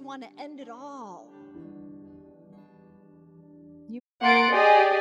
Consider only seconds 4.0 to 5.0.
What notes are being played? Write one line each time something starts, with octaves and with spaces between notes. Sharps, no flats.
A#3 F#5 C6 A6 D7
G4 G#4 D5 D#5 G#5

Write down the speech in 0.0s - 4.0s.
want to end it all. You